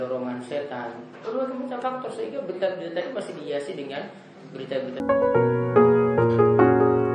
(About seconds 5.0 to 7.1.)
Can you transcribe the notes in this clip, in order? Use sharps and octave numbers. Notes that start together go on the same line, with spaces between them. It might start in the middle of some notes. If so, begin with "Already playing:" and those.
Already playing: A#3 C#4 B4
C#5
B4
B2 A#4
A#3 G#4
A#2 A#4
G#4
C#4 F#4
G#4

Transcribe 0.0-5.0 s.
dorongan setan. Berbagai macam faktor Sehingga berita-berita ini masih dihiasi dengan Berita-berita